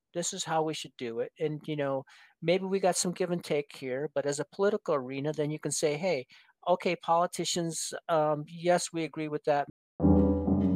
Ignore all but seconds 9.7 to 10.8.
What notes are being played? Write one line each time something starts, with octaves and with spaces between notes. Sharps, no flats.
E2 D3 G3 C#4
F#2 C#3 G3 D4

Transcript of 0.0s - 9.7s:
This is how we should do it. And you know, maybe we got some give and take here, but as a political arena, then you can say, hey, okay, politicians, um, yes, we agree with that.